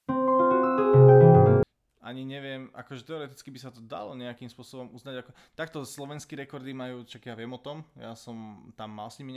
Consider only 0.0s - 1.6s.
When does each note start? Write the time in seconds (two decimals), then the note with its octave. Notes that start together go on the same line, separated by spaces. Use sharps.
0.09 C4
0.27 C6
0.39 F4
0.50 F#4
0.63 E6
0.78 G#4
0.93 C3
1.08 G5
1.20 E3
1.34 G#2
1.46 A#3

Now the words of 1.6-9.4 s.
ani neviem, akože teoreticky by sa to dalo nejakým spôsobom uznať. Ako... Takto slovenskí rekordy majú, čak ja viem o tom, ja som tam mal s nimi